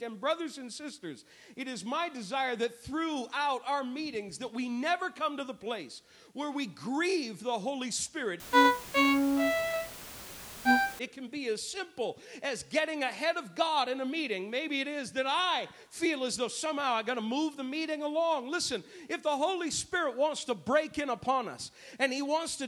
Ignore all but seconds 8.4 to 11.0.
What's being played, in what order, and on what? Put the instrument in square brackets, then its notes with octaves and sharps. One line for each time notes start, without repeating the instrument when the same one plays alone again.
[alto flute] C#4 [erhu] B4
[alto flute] C#4 [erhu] C#5
[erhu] E5
[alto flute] B3 [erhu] G5